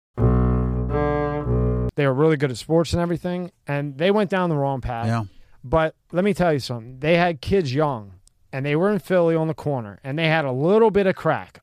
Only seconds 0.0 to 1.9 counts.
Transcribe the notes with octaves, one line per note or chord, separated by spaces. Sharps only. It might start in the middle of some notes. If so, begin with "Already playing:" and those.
B1
D3
B1